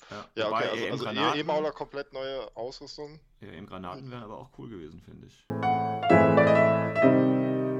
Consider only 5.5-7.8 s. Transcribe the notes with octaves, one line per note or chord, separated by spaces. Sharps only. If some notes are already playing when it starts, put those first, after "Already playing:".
Already playing: A2 E3 G#3 C4
F#5
F5
A2 E3 G#3 C4 E5
D5
D#5
E5
E5
C3 D#3 G3 C4 D#5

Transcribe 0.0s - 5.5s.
ja, Ja, Wobei okay, also, also EM-Granaten- E-Mauler komplett neue Ausrüstung. Ja, EM-Granaten wären aber auch cool gewesen, finde ich.